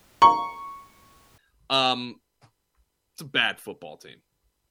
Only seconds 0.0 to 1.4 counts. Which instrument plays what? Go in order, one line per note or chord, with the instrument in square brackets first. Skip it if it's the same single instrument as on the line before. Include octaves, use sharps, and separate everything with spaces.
[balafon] A#5 [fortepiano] C#6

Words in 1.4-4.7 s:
Um, it's a bad football team.